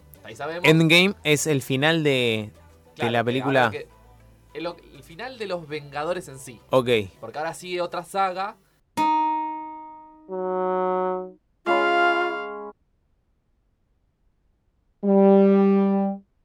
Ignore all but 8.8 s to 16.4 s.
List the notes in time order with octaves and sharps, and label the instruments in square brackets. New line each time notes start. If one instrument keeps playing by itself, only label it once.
[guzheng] D#4
[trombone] F#3
[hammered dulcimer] G#3 C#4 B5 [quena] F4 [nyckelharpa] F5
[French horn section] G3